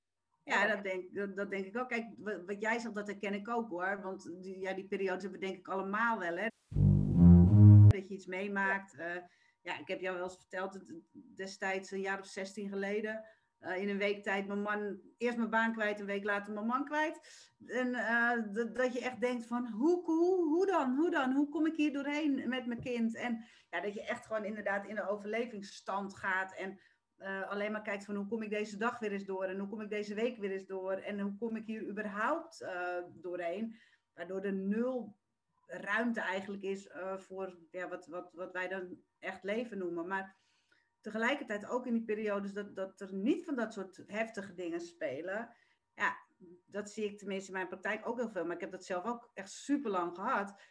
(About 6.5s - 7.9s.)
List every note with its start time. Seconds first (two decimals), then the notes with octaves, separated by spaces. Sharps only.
6.75 G1
7.15 F2
7.49 G#2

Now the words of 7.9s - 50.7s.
Dat je iets meemaakt. Ja, uh, ja ik heb jou wel eens verteld, destijds een jaar of 16 geleden... Uh, in een week tijd mijn man, eerst mijn baan kwijt, een week later mijn man kwijt. En uh, dat je echt denkt van, hoe, hoe, hoe dan, hoe dan, hoe kom ik hier doorheen met mijn kind? En ja, dat je echt gewoon inderdaad in de overlevingsstand gaat en uh, alleen maar kijkt van hoe kom ik deze dag weer eens door en hoe kom ik deze week weer eens door en hoe kom ik hier überhaupt uh, doorheen. Waardoor er nul ruimte eigenlijk is uh, voor ja, wat, wat, wat wij dan echt leven noemen. Maar tegelijkertijd ook in die periodes dat, dat er niet van dat soort heftige dingen spelen. Ja, dat zie ik tenminste in mijn praktijk ook heel veel. Maar ik heb dat zelf ook echt super lang gehad.